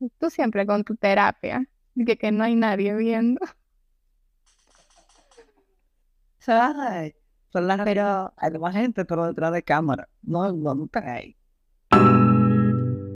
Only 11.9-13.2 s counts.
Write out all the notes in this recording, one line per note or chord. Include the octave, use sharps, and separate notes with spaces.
G2 B2 G#3 E6